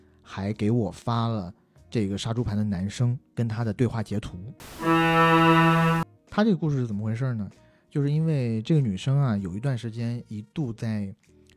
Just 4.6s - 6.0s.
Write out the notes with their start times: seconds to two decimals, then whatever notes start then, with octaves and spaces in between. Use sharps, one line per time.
4.83 E3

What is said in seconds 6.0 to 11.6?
他这个故事是怎么回事呢？就是因为这个女生啊，有一段时间一度在